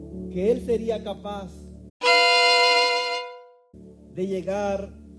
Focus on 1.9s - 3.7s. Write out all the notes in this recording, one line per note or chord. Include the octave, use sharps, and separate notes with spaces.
B4 F5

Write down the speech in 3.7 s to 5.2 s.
de llegar